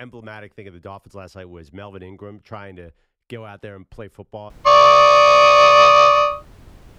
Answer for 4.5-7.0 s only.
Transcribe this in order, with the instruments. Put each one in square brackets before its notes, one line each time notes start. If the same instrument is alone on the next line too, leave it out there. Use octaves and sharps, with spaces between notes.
[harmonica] D5 C#6 D#6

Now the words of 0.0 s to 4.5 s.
emblematic thing of the Dolphins last night was Melvin Ingram trying to go out there and play football